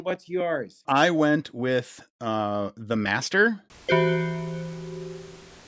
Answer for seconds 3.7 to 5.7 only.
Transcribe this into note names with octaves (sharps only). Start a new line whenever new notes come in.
E3 F#4 G4 C5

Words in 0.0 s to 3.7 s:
What's yours? I went with uh The Master.